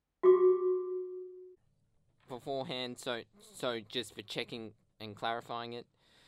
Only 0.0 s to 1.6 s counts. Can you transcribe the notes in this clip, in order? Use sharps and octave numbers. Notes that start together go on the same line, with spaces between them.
F#4 G4 D6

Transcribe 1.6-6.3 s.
Beforehand, so so just for checking and clarifying it.